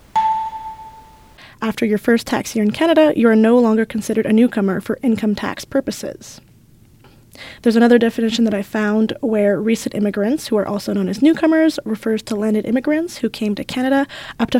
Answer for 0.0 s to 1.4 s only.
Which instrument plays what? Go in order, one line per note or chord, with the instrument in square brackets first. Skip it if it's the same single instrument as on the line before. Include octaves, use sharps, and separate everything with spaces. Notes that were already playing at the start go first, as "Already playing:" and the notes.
[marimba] A5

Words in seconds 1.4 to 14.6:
After your first tax year in Canada, you are no longer considered a newcomer for income tax purposes. There's another definition that I found where recent immigrants, who are also known as newcomers, refers to landed immigrants who came to Canada up to